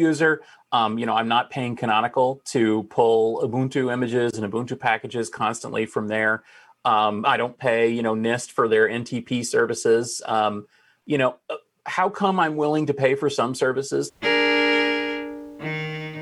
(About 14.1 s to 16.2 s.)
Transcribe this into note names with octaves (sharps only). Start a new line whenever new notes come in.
D4 G#4 A#4
D#3 D#4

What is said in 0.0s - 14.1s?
user. Um, you know, I'm not paying Canonical to pull Ubuntu images and Ubuntu packages constantly from there. Um, I don't pay, you know, NIST for their NTP services. Um, you know, uh, how come I'm willing to pay for some services?